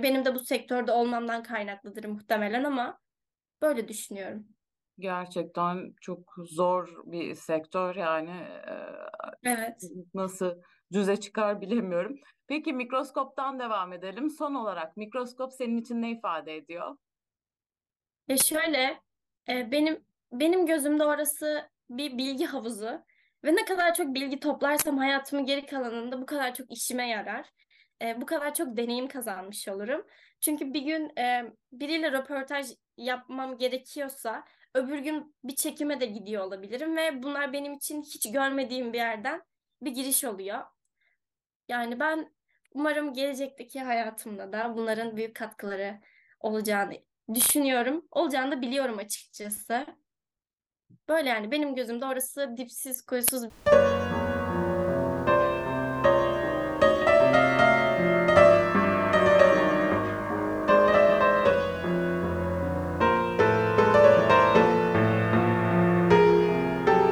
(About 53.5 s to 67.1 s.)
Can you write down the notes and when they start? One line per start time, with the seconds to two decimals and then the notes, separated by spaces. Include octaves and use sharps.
53.66 D5
53.72 F#1 B4 C#5
54.11 E2
54.50 F3
54.88 C3
55.27 C#2 C5 D5
55.66 C3
56.04 C#2 C#5 D#5
56.43 D#3
56.81 D2 C#5 D#5
57.01 D#5
57.07 D5 E5
57.20 C3
57.33 D#5 F5
57.59 A3 D#5 F5
57.97 F3
58.28 D#5
58.36 G#1 D5 E5
58.75 G2
59.13 F#3 D#5
59.26 D5
59.39 C#5 D#5
59.52 D#3
59.91 G#1
60.30 G#2
60.68 G#3 C5 D5
60.88 D#5
60.94 D5 E5
61.07 E3
61.20 C5 D5
61.45 F1 B4 C#5
61.84 F2
62.23 F1
62.62 D3
63.00 A#1 A#4 C5
63.39 A2 A4 B4
63.78 G#3 A4 B4
63.94 D5
64.04 B4 C#5
64.17 E3
64.30 A#4 C5
64.55 A#1 A4 B4
64.94 A2
65.33 A#1
65.71 F3
66.10 C#2 G#4 A#4
66.49 C3
66.87 F#3 G4 A4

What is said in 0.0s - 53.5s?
benim de bu sektörde olmamdan kaynaklıdır muhtemelen ama böyle düşünüyorum. Gerçekten çok zor bir sektör yani Evet. e, nasıl düze çıkar bilemiyorum. Peki mikroskoptan devam edelim. Son olarak mikroskop senin için ne ifade ediyor? Ya şöyle e, benim benim gözümde orası bir bilgi havuzu ve ne kadar çok bilgi toplarsam hayatımın geri kalanında bu kadar çok işime yarar. E, bu kadar çok deneyim kazanmış olurum. Çünkü bir gün e, biriyle röportaj yapmam gerekiyorsa öbür gün bir çekime de gidiyor olabilirim ve bunlar benim için hiç görmediğim bir yerden bir giriş oluyor. Yani ben umarım gelecekteki hayatımda da bunların büyük katkıları olacağını düşünüyorum. Olacağını da biliyorum açıkçası. Böyle yani benim gözümde orası dipsiz kuyusuz